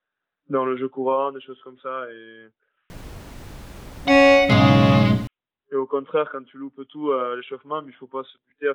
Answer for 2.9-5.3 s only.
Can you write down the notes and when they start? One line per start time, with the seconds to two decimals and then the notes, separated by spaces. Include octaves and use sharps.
4.08 C#4 F#5
4.50 B1 G#2 C#3 G#3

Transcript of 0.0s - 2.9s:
dans le jeu courant des choses comme ça. Et